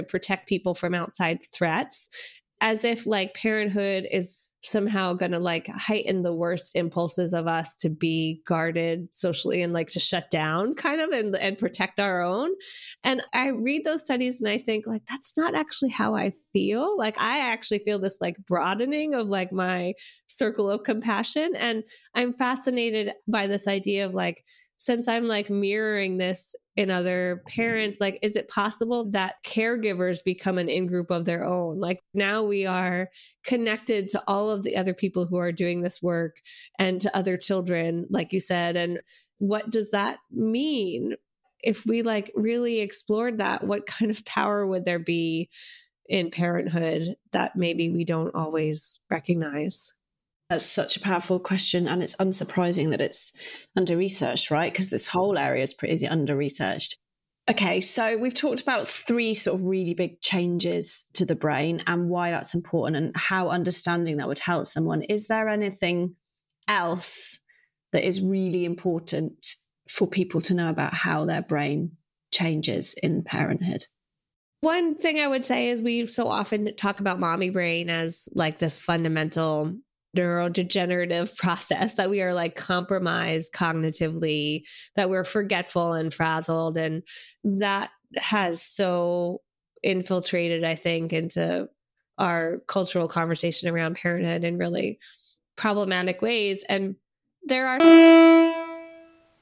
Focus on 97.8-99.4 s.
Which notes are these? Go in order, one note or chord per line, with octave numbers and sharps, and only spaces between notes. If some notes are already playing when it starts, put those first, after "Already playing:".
Already playing: E4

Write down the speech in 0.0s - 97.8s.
protect people from outside threats as if like parenthood is somehow going to like heighten the worst impulses of us to be guarded socially and like to shut down kind of and, and protect our own. And I read those studies and I think like, that's not actually how I feel. Like I actually feel this like broadening of like my circle of compassion. And I'm fascinated by this idea of like, since I'm like mirroring this in other parents like is it possible that caregivers become an in-group of their own? Like now we are connected to all of the other people who are doing this work and to other children like you said. And what does that mean? If we like really explored that what kind of power would there be in parenthood that maybe we don't always recognize that's such a powerful question, and it's unsurprising that it's under researched, right? Because this whole area is pretty under researched. Okay, so we've talked about three sort of really big changes to the brain and why that's important and how understanding that would help someone. Is there anything else that is really important for people to know about how their brain changes in parenthood? One thing I would say is we so often talk about mommy brain as like this fundamental neurodegenerative process that we are like compromised cognitively, that we're forgetful and frazzled. And that has so infiltrated, I think, into our cultural conversation around parenthood in really problematic ways. And there are